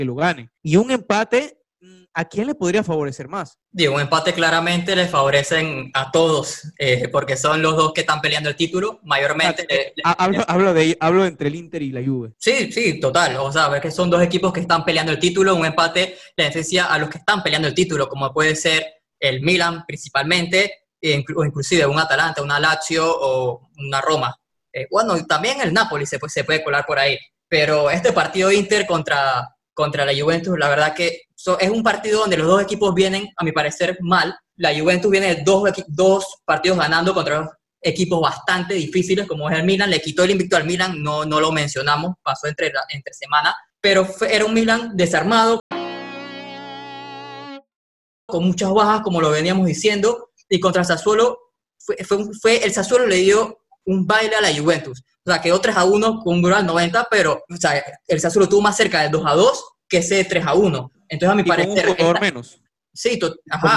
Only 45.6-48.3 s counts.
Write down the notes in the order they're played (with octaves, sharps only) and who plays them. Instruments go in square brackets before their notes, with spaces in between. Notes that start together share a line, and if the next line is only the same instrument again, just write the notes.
[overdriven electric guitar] B1 [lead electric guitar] C#4 [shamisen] F4 F5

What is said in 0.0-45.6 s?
lo gane. Y un empate, ¿a quién le podría favorecer más? Digo, un empate claramente le favorecen a todos, eh, porque son los dos que están peleando el título, mayormente. Ah, hablo, hablo, de, hablo entre el Inter y la Juve. Sí, sí, total. O sea, ves que son dos equipos que están peleando el título, un empate le decía a los que están peleando el título, como puede ser el Milan principalmente, e o inclusive un Atalanta, una Lazio o una Roma. Eh, bueno, también el Napoli se, se puede colar por ahí, pero este partido Inter contra, contra la Juventus, la verdad que es un partido donde los dos equipos vienen, a mi parecer, mal. La Juventus viene dos, dos partidos ganando contra equipos bastante difíciles como es el Milan, le quitó el invicto al Milan, no, no lo mencionamos, pasó entre, entre semana, pero era un Milan desarmado,